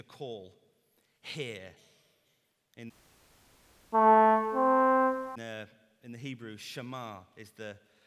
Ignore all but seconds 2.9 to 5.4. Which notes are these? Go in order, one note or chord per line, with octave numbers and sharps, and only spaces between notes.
A3
C4